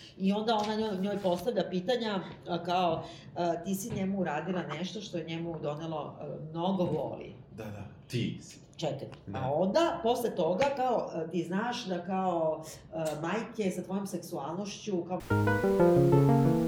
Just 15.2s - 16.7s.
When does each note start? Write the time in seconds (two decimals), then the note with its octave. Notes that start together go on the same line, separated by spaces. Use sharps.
15.30 G#2 A#4
15.47 A#3 B4
15.63 G3
15.79 F3
15.96 C#3
16.12 C#3 A4
16.29 A#3
16.45 E3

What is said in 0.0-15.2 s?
I onda ona njoj, njoj postavlja pitanja kao, ti si njemu uradila nešto što je njemu donelo mnogo voli. Da, da, ti si. Čekaj, da. a onda, posle toga, kao, ti znaš da kao uh, majke sa tvojom seksualnošću kao